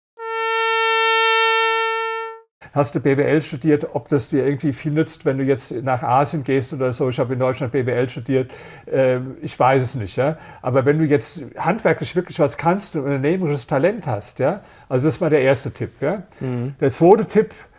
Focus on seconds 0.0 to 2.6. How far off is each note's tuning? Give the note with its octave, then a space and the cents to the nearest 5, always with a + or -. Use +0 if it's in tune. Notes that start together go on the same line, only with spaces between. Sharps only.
A4 +40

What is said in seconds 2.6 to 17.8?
hast du BWL studiert, ob das dir irgendwie viel nützt, wenn du jetzt nach Asien gehst oder so. Ich habe in Deutschland BWL studiert, äh, ich weiß es nicht. Ja? Aber wenn du jetzt handwerklich wirklich was kannst und unternehmerisches Talent hast, ja, also das ist mal der erste Tipp. Ja? Mhm. Der zweite Tipp,